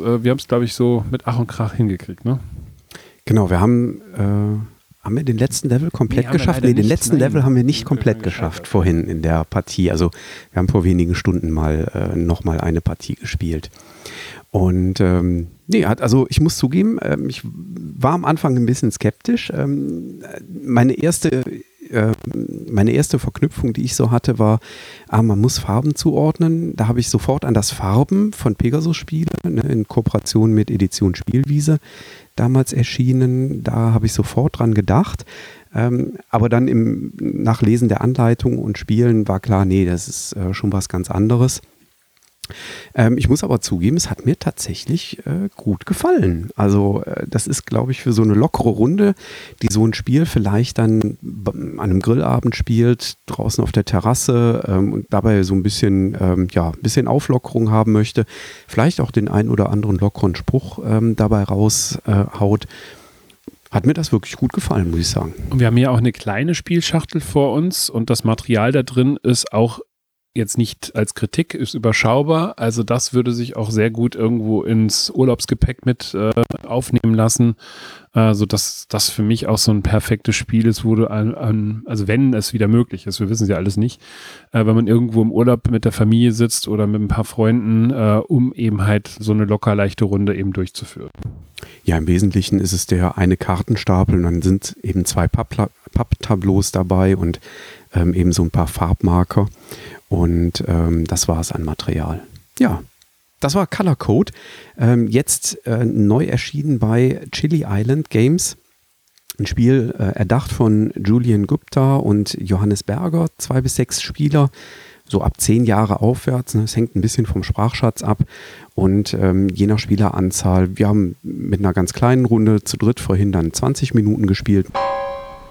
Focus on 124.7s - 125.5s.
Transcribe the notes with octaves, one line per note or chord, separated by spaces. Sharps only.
C#5 G5 B5 C6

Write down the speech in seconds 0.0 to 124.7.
Äh, wir haben es, glaube ich, so mit Ach und Krach hingekriegt, ne? Genau, wir haben, äh, haben wir den letzten Level komplett nee, geschafft? Nee, den nicht, letzten nein, Level haben wir nicht komplett geschafft vorhin in der Partie. Also wir haben vor wenigen Stunden mal äh, nochmal eine Partie gespielt. Und ähm, nee, also ich muss zugeben, ähm, ich war am Anfang ein bisschen skeptisch. Ähm, meine erste äh, meine erste Verknüpfung, die ich so hatte, war, ah, man muss Farben zuordnen. Da habe ich sofort an das Farben von Pegasus Spiele ne, in Kooperation mit Edition Spielwiese damals erschienen. Da habe ich sofort dran gedacht. Ähm, aber dann im Nachlesen der Anleitung und Spielen war klar, nee, das ist äh, schon was ganz anderes. Ähm, ich muss aber zugeben, es hat mir tatsächlich äh, gut gefallen. Also äh, das ist, glaube ich, für so eine lockere Runde, die so ein Spiel vielleicht dann an einem Grillabend spielt, draußen auf der Terrasse ähm, und dabei so ein bisschen, ähm, ja, ein bisschen Auflockerung haben möchte, vielleicht auch den einen oder anderen lockeren Spruch ähm, dabei raushaut. Äh, hat mir das wirklich gut gefallen, muss ich sagen. Und wir haben hier auch eine kleine Spielschachtel vor uns und das Material da drin ist auch jetzt nicht als Kritik, ist überschaubar. Also das würde sich auch sehr gut irgendwo ins Urlaubsgepäck mit äh, aufnehmen lassen, äh, sodass das für mich auch so ein perfektes Spiel ist, wo du an, an also wenn es wieder möglich ist, wir wissen es ja alles nicht, äh, wenn man irgendwo im Urlaub mit der Familie sitzt oder mit ein paar Freunden, äh, um eben halt so eine locker leichte Runde eben durchzuführen. Ja, im Wesentlichen ist es der eine Kartenstapel und dann sind eben zwei Papptableaus dabei und ähm, eben so ein paar Farbmarker. Und ähm, das war es an Material. Ja, das war Color Code. Ähm, jetzt äh, neu erschienen bei Chili Island Games. Ein Spiel äh, erdacht von Julian Gupta und Johannes Berger, zwei bis sechs Spieler so ab zehn Jahre aufwärts. Ne? Es hängt ein bisschen vom Sprachschatz ab und ähm, je nach Spieleranzahl. Wir haben mit einer ganz kleinen Runde zu dritt vorhin dann 20 Minuten gespielt.